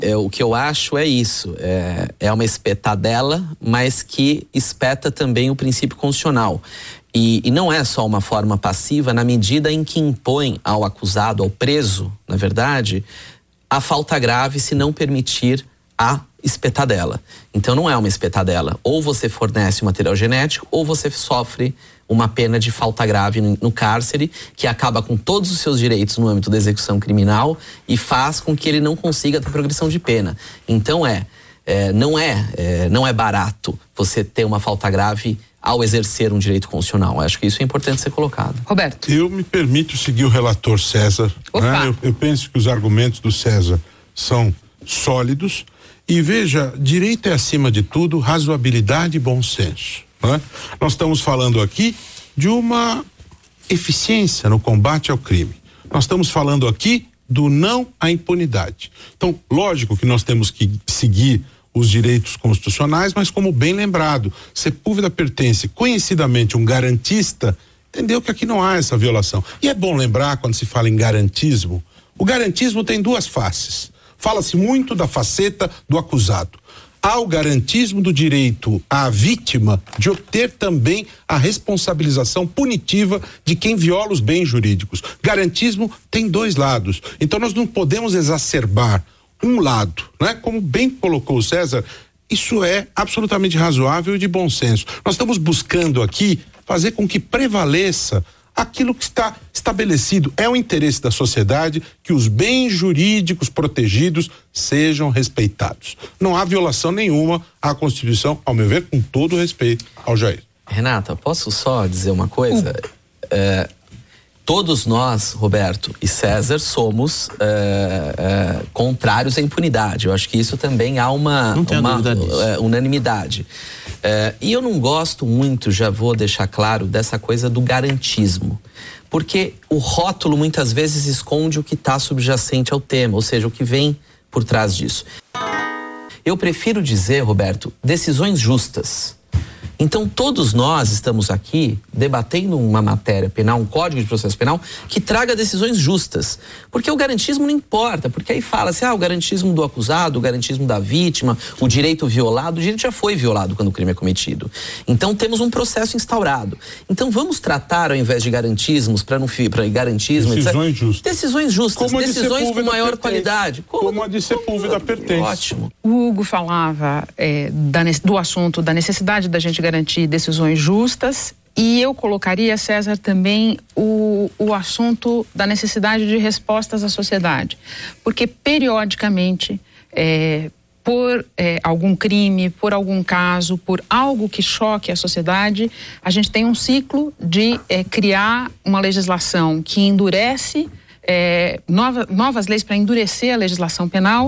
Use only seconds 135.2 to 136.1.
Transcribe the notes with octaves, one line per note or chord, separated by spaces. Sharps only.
B3
A3
G#4
D#4
B3